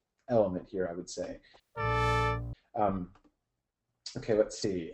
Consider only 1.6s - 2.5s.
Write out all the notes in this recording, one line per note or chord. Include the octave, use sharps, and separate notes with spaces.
A#1 A4 D5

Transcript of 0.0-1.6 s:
element here, I would say.